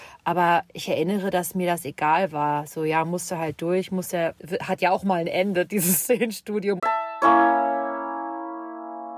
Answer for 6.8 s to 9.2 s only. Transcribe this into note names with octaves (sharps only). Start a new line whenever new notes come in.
E5 A5
A#3 C#4 E4 C#5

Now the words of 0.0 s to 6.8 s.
aber ich erinnere, dass mir das egal war. So ja, musste halt durch, muss ja, hat ja auch mal ein Ende dieses Szenenstudium